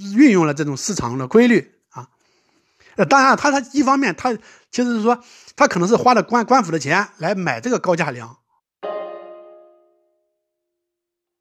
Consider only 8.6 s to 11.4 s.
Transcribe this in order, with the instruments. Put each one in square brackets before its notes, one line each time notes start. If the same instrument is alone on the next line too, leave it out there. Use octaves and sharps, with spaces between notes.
[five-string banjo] F4 G#4 D5 D#5 F5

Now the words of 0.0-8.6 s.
运用了这种市场的规律啊。呃，当然，他他一方面，他其实是说，他可能是花了官官府的钱来买这个高价粮